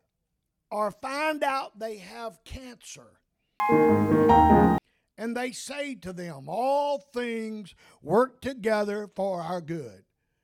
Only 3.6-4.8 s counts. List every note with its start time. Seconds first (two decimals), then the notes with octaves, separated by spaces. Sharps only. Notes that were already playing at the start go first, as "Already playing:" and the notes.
Already playing: G#5 C6
3.69 D#3 A#3
3.89 G#2
4.09 D#3 A#3
4.29 D#2 G5 A#5
4.50 C#3 F3 G#3